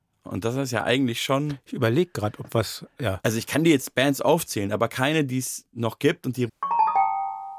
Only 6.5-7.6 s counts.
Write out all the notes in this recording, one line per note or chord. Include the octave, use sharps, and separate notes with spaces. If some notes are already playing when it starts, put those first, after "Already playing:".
C#6
A#5
A5
D#6
G5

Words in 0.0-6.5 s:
Und das ist ja eigentlich schon, ich überlege gerade, ob was, ja. also ich kann dir jetzt Bands aufzählen, aber keine, die es noch gibt und die